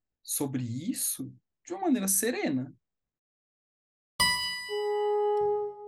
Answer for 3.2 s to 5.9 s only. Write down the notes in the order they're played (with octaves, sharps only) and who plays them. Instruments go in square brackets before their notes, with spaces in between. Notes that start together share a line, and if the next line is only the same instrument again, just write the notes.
[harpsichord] B5
[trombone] G#4